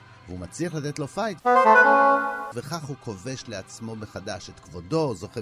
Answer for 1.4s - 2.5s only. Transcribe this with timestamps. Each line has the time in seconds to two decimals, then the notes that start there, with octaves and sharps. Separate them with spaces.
1.46 B3
1.55 C5
1.65 A3
1.74 B4
1.84 C#4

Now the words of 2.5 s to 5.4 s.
וכך הוא כובש לעצמו מחדש את כבודו, זוכה